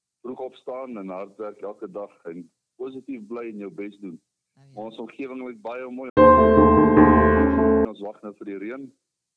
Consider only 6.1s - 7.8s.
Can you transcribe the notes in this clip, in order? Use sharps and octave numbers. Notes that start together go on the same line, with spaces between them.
D#2 C5
A3
D#2
D#2
D#2
A3
C#4
A3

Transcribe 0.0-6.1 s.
Vroeg opstaan en hard werk elke dag en positief bly en jou bes doen. Nou, ja. Ons omgewing lyk baie mooi.